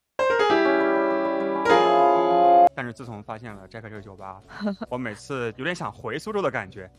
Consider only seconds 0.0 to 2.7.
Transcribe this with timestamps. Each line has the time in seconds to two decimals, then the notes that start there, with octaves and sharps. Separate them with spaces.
0.19 C5
0.30 A#4
0.39 G#4
0.50 G3 E4 G4
0.65 C#4
0.80 G3
0.95 G3
1.10 G3
1.25 G3
1.40 G3
1.55 C#4
1.65 A#4
1.70 F3 F4 G#4
1.85 E4
2.00 F3
2.15 F3
2.30 F3
2.45 F3